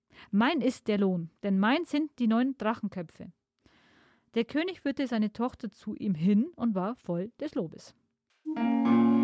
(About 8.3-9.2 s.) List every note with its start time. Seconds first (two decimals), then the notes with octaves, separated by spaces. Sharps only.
8.46 D#4
8.56 A#3 C#4
8.85 A#2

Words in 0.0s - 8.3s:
Mein ist der Lohn, denn mein sind die neun Drachenköpfe. Der König führte seine Tochter zu ihm hin und war voll des Lobes.